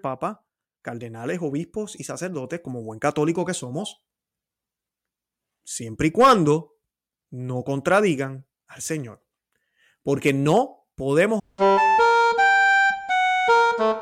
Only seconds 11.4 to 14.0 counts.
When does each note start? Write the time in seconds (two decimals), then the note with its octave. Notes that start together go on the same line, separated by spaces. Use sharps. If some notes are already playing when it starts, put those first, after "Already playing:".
11.60 G3
11.77 A5
11.99 A#4
12.38 G5
13.09 F#5
13.48 A#4
13.79 A3